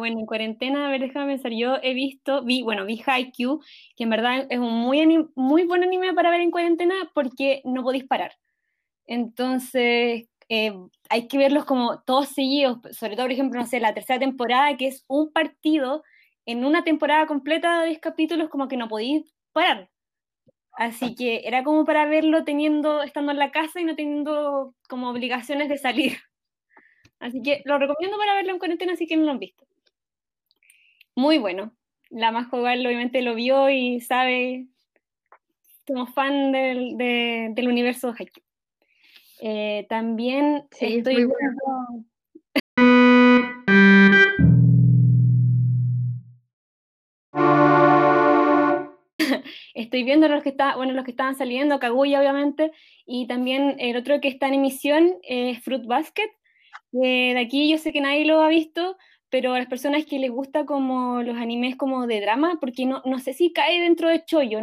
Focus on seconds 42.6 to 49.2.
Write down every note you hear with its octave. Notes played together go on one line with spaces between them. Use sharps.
B3
G3
G4
B2 E3 F#3 C#4
D3 D4 F4 F#4